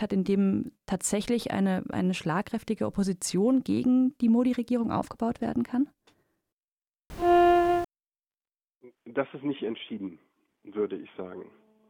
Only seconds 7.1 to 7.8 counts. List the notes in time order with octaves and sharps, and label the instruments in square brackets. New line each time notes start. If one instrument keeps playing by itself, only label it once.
[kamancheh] F4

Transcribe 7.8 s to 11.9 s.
Das ist nicht entschieden, würde ich sagen.